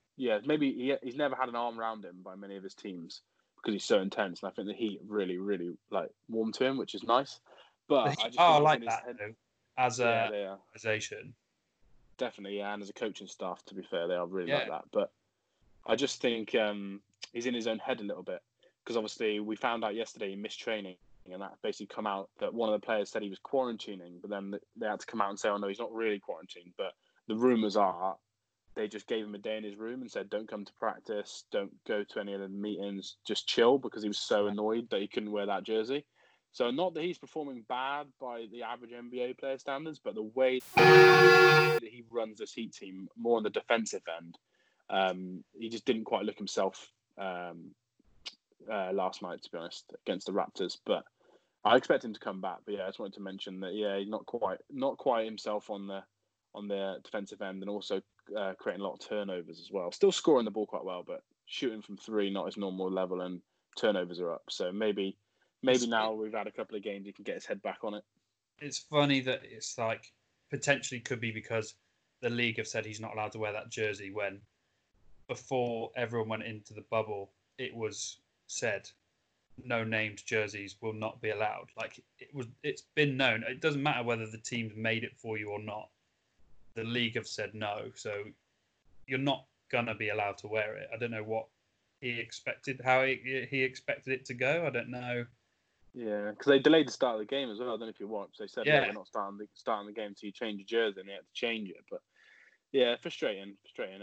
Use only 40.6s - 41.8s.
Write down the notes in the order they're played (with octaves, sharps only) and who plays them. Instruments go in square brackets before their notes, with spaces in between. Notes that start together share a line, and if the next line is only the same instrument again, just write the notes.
[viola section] F#4 [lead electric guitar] A#4 G5